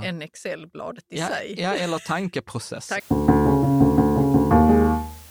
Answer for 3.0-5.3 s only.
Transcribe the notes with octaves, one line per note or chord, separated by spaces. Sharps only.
D2
D2
C#3
C#3
D2
D2
C#3
D2
D#2
G#3